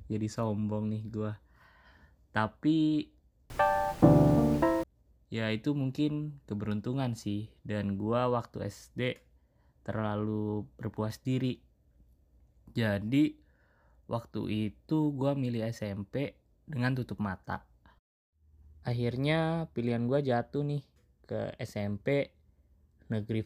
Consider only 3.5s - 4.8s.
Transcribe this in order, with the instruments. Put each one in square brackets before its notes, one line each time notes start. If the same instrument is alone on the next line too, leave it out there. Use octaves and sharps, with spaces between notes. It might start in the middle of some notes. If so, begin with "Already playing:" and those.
[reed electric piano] D5 G5 A5
[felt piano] D2 D4 D5 [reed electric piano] B2 E3 C4
[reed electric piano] A#3
E4 C5 A#5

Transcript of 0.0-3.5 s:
jadi sombong nih gue. Tapi